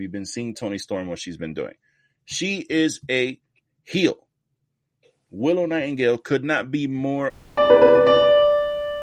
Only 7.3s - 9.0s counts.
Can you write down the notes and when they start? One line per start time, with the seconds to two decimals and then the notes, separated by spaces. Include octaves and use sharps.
7.57 D5
7.70 B4
7.82 B4
7.95 D5
8.07 D5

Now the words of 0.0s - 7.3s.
you been seeing Toni Storm what she's been doing? She is a heel. Willow Nightingale could not be more